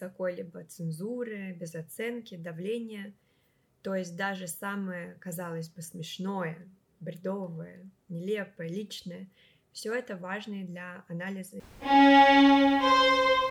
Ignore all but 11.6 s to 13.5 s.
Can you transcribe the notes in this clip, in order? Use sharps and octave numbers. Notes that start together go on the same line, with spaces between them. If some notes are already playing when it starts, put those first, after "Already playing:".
C#4
C5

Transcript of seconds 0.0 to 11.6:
какой-либо цензуры, без оценки, давления. То есть даже самое, казалось бы, смешное, бредовое, нелепое, личное, все это важные для анализа